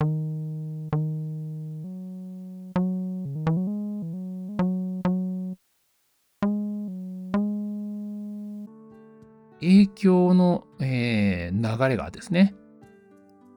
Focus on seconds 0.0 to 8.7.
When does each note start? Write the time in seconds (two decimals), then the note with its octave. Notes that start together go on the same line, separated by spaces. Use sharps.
0.01 D#3
0.93 D#3
1.84 F#3
2.76 F#3
3.25 C#3
3.35 D#3
3.47 E3
3.57 F#3
3.67 G#3
4.02 E3
4.13 F#3
4.49 G#3
4.59 F#3
5.05 F#3
6.42 G#3
6.88 F#3
7.34 G#3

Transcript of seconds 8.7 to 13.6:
影響の、えー、流れがですね、